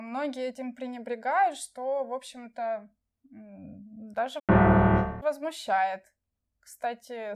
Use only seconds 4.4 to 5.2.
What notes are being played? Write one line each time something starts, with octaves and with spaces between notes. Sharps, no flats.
D1 C2